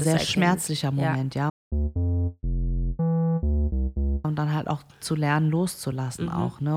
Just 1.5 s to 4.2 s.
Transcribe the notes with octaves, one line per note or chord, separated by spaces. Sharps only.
D2
F2
F1
E3
D2
C2
C#2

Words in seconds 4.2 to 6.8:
Und dann halt auch zu lernen, loszulassen Mhm. auch, ne?